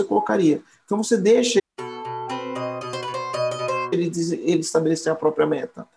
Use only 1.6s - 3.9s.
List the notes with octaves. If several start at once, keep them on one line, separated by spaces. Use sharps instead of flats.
B2 A4
B2
C4 B4
B2 D#5
B2 D#5
C5
B4
B2
C5
B2 D#5
D#5
B2
C5